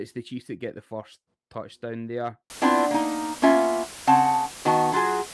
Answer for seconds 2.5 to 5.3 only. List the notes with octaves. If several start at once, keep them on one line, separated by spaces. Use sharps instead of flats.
B3 C4 D4 E4 F4
A#3 D#4
A#3 B3 C#4 F4 E5
C#3 C4 F#5 A5
D#3 B3 F#4 A5
F#3 F4 F#4 G#4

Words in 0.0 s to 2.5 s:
it's the Chiefs that get the first touchdown there.